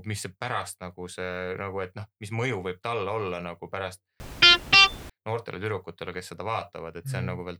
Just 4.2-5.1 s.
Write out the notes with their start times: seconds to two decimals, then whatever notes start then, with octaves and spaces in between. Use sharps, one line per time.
4.43 F4
4.73 G4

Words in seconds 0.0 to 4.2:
mis see pärast nagu see nagu, et noh, mis mõju võib tal olla nagu pärast